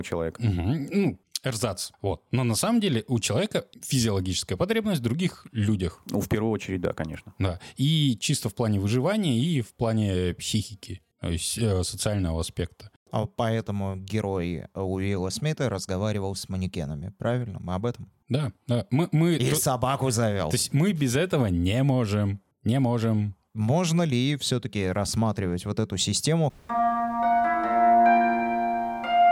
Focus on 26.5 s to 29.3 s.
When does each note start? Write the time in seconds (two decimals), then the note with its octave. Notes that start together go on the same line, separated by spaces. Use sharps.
26.69 A#3
27.23 F#5
27.44 E4
27.63 A#2
28.06 G5
29.04 F5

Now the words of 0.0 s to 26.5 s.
человека. Мгм. Ну, эрзац. Вот. Но на самом деле у человека физиологическая потребность в других людях. Ну, в первую очередь, да, конечно. Да. И чисто в плане выживания, и в плане психики, то есть э, социального аспекта. А Поэтому герой Уилла Смита разговаривал с манекенами. Правильно? Мы об этом? Да, да. Мы, мы, И то, собаку завел. то есть мы без этого не можем. Не можем. Можно ли все-таки рассматривать вот эту систему